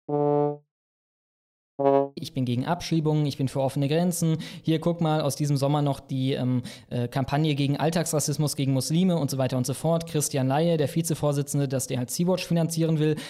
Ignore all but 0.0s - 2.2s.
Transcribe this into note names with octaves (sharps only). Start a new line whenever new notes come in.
D3
C#3